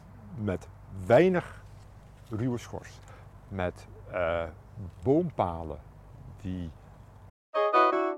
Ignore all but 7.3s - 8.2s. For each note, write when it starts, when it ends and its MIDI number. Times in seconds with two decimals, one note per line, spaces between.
7.55 7.67 68
7.55 7.67 73
7.55 7.67 75
7.74 7.89 64
7.74 7.89 66
7.74 7.89 71
7.74 7.89 73
7.74 7.89 75
7.91 8.11 62
7.91 8.11 64
7.91 8.11 66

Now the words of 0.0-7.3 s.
met weinig ruwe schors, met uh, boompalen die